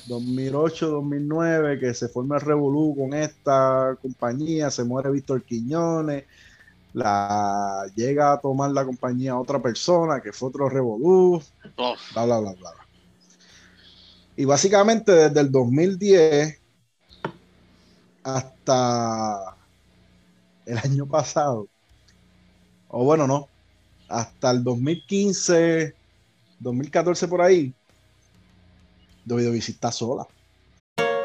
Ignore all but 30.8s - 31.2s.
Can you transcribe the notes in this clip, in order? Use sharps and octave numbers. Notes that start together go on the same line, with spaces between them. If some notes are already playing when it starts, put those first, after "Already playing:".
A#3 C#5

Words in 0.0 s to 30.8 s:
2008, 2009, que se forma el Revolú con esta compañía, se muere Víctor Quiñones, la llega a tomar la compañía otra persona, que fue otro Revolú, Oh, bla, bla, bla, bla. Y básicamente desde el 2010 hasta el año pasado, o bueno, no, hasta el 2015, 2014 por ahí, WWE está sola.